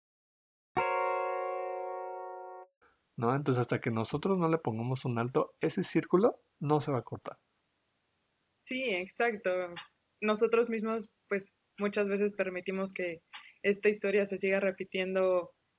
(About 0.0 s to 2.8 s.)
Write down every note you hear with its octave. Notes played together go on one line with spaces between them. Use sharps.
F#4 A#4 C5 C#5